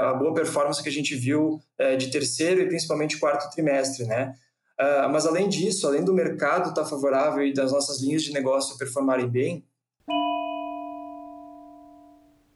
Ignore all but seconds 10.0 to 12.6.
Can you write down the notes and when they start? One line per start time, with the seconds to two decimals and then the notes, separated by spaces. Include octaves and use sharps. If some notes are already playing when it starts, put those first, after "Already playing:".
10.08 D4 E5 F5 B5 D#7 F#7